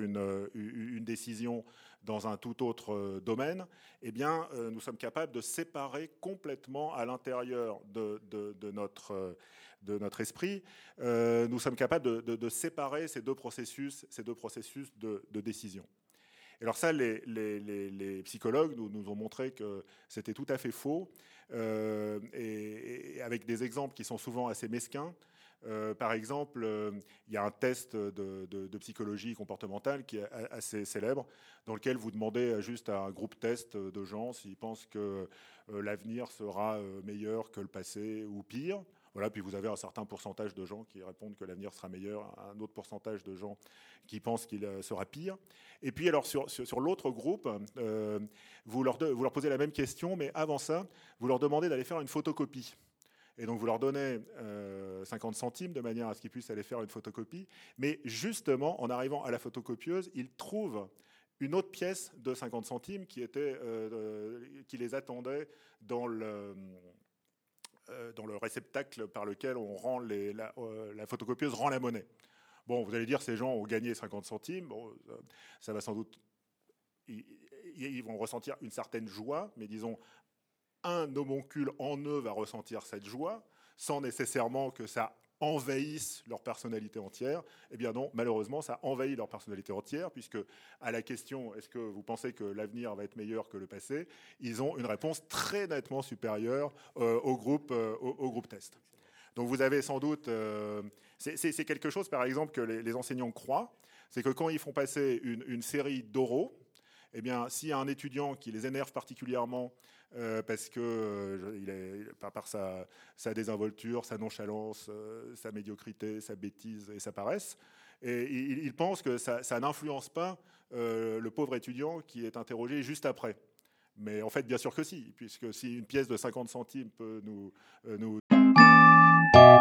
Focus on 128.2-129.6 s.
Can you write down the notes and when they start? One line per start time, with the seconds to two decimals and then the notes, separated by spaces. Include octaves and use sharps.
128.31 G#3 C4 E5
128.56 E3 A#3 C#4 G#5 D6 A6 E7
129.34 B2 E5 G#5 D6